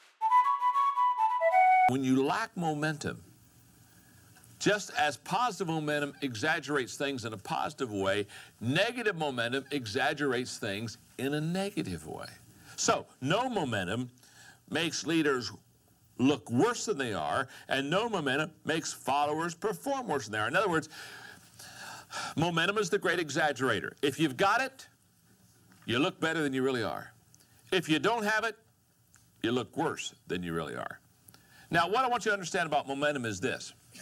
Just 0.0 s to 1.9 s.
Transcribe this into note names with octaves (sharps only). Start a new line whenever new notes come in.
A5
B5
C#6
B5
C#6
B5
A5
B5
E5
F#5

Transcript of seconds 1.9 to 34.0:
When you lack momentum, just as positive momentum exaggerates things in a positive way, negative momentum exaggerates things in a negative way. So, no momentum makes leaders look worse than they are, and no momentum makes followers perform worse than they are. In other words, momentum is the great exaggerator. If you've got it, you look better than you really are. If you don't have it, you look worse than you really are. Now, what I want you to understand about momentum is this